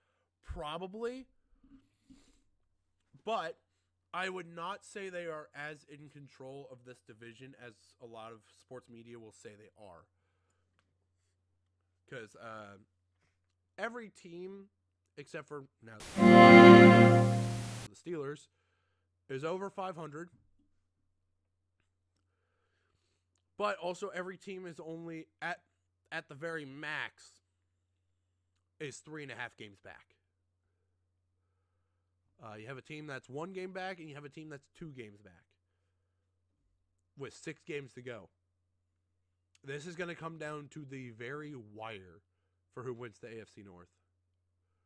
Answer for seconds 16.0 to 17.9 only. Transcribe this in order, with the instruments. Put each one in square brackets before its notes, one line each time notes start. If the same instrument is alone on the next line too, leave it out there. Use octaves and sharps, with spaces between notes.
[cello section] A#2 G3 C4 F4